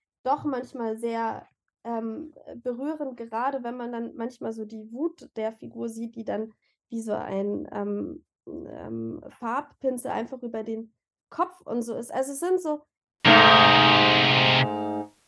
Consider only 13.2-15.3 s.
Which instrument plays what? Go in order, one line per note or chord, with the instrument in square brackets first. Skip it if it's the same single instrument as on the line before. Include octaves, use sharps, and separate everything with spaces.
[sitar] G#2 A3 D#4 [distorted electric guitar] C3 A#4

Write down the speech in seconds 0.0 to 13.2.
doch manchmal sehr ähm, berührend, gerade wenn man dann manchmal so die Wut der Figur sieht, die dann wie so ein ähm, ähm, Farbpinsel einfach über den Kopf und so ist. Also es sind so